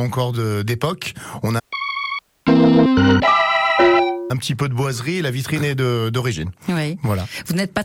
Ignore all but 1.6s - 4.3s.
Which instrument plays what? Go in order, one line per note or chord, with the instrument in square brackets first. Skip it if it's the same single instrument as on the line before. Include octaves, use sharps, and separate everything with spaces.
[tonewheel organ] C#6
[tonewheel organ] E3 A#3 [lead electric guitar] C4
[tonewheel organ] G2 A#4 F#6
[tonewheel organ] E5 B5 [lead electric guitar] G5 [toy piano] G#5 D6
[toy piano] F4 C#5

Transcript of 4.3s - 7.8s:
un petit peu de boiserie, la vitrine est d'origine. Oui. Voilà, Vous n'êtes pas